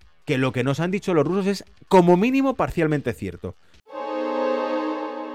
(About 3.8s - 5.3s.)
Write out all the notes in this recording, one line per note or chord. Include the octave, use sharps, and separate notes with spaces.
B3 D#4 G#4 A4 C5 C#5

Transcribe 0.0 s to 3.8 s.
que lo que nos han dicho los rusos es como mínimo parcialmente cierto.